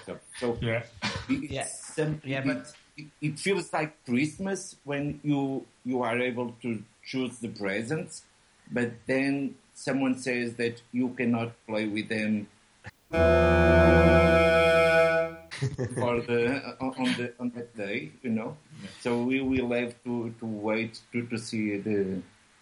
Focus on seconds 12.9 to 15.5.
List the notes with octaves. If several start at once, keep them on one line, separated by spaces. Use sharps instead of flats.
E2 E3 F3